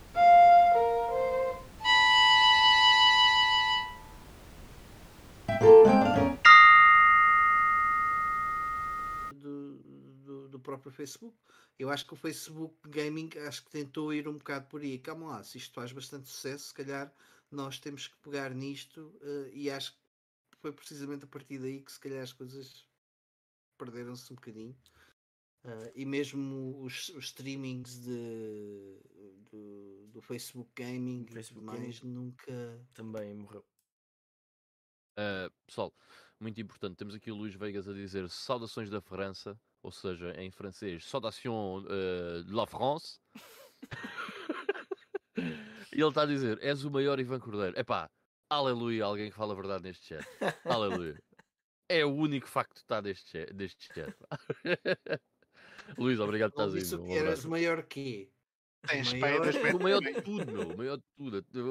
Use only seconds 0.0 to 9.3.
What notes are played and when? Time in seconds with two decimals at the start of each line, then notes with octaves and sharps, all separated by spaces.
0.16 F5
0.75 A#4
1.12 C5
1.82 A5 B5
5.48 E5 G5
5.61 A#3 F4 G4 A4
5.85 G#3 A#3 C4 G5
6.01 D4 F5
6.14 E2 C#4 A#4
6.45 D#6 F6 A#6 C7 F7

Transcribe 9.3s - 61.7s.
do, do, do próprio Facebook. Eu acho que o Facebook Gaming acho que tentou ir um bocado por aí. Calma lá, se isto faz bastante sucesso, se calhar nós temos que pegar nisto eh, e acho que foi precisamente a partir daí que se calhar as coisas perderam-se um bocadinho. Ah, e mesmo os, os streamings de, do, do Facebook Gaming e Facebook tudo mais nunca. Também morreu. Uh, pessoal, muito importante, temos aqui o Luís Vegas a dizer saudações da França, ou seja, em francês, saudation uh, de la France. e ele está a dizer: és o maior Ivan Cordeiro. Epá, aleluia, alguém que fala a verdade neste chat. Aleluia. É o único facto que está deste chat. Luís, obrigado por estás aí. eras maior que Tens maior- pai das O maior de tudo, meu. O maior de tudo.